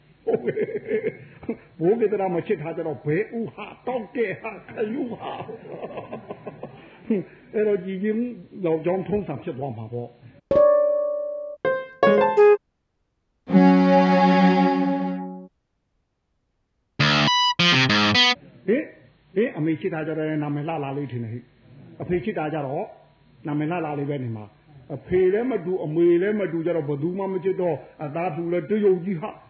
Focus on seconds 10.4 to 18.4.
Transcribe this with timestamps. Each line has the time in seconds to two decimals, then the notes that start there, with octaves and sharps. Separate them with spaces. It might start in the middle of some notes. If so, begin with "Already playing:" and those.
10.51 C#5 D5
11.65 C5
12.03 G#3 C#5
12.18 C5 A5
12.37 G#4
13.51 F#3 C#4
17.00 D2
17.27 B5
17.60 F3
17.73 C3
17.89 G#2
18.15 B3